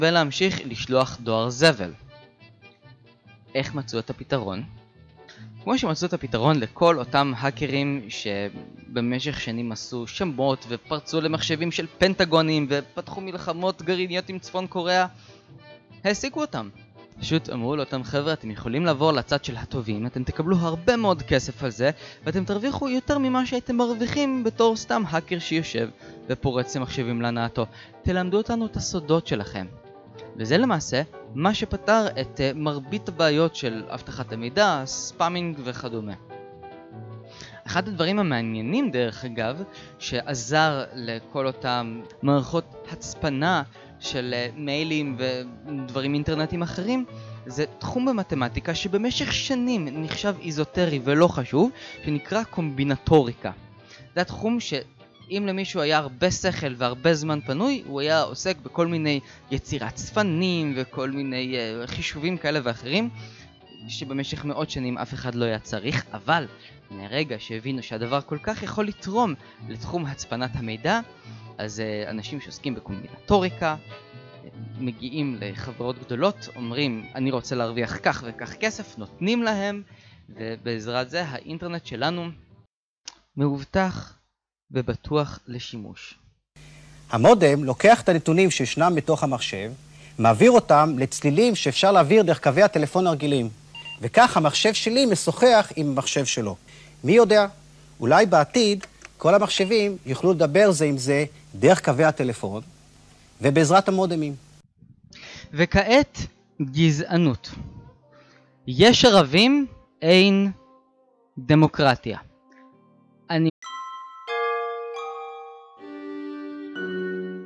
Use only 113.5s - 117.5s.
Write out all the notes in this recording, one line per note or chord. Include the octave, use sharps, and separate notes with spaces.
C6 E6 B6
A#4 F5 G#5 D6 G#6 D#7
G5 C#6 D#6
D4 G4
F#2 F#4 F#6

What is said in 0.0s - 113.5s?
ולהמשיך לשלוח דואר זבל. איך מצאו את הפתרון? כמו שמצאו את הפתרון לכל אותם האקרים שבמשך שנים עשו שמות ופרצו למחשבים של פנטגונים ופתחו מלחמות גרעיניות עם צפון קוריאה, העסיקו אותם. פשוט אמרו לאותם חבר'ה אתם יכולים לעבור לצד של הטובים, אתם תקבלו הרבה מאוד כסף על זה ואתם תרוויחו יותר ממה שהייתם מרוויחים בתור סתם האקר שיושב ופורץ למחשבים להנאתו. תלמדו אותנו את הסודות שלכם. וזה למעשה מה שפתר את uh, מרבית הבעיות של אבטחת המידע, ספאמינג וכדומה. אחד הדברים המעניינים דרך אגב, שעזר לכל אותם מערכות הצפנה של uh, מיילים ודברים אינטרנטיים אחרים, זה תחום במתמטיקה שבמשך שנים נחשב איזוטרי ולא חשוב, שנקרא קומבינטוריקה. זה התחום ש... אם למישהו היה הרבה שכל והרבה זמן פנוי, הוא היה עוסק בכל מיני יצירת צפנים וכל מיני uh, חישובים כאלה ואחרים, שבמשך מאות שנים אף אחד לא היה צריך, אבל מהרגע שהבינו שהדבר כל כך יכול לתרום לתחום הצפנת המידע, אז uh, אנשים שעוסקים בקומבינטוריקה מגיעים לחברות גדולות, אומרים אני רוצה להרוויח כך וכך כסף, נותנים להם, ובעזרת זה האינטרנט שלנו מאובטח ובטוח לשימוש. המודם לוקח את הנתונים שישנם בתוך המחשב, מעביר אותם לצלילים שאפשר להעביר דרך קווי הטלפון הרגילים. וכך המחשב שלי משוחח עם המחשב שלו. מי יודע, אולי בעתיד כל המחשבים יוכלו לדבר זה עם זה דרך קווי הטלפון ובעזרת המודמים. וכעת גזענות. יש ערבים, אין דמוקרטיה. אני